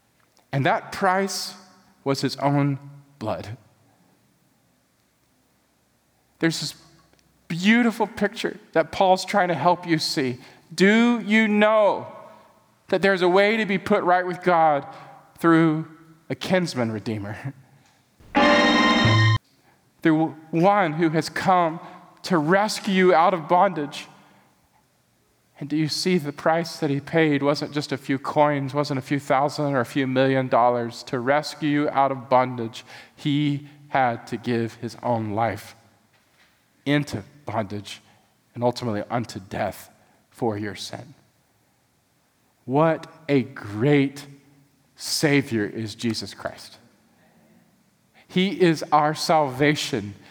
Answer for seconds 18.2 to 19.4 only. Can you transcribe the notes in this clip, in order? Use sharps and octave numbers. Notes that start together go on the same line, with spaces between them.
G2 A#2 B3 D4 G#5 C6 A#6
A2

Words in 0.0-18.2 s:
And that price was his own blood. There's this beautiful picture that Paul's trying to help you see. Do you know that there's a way to be put right with God through a kinsman redeemer?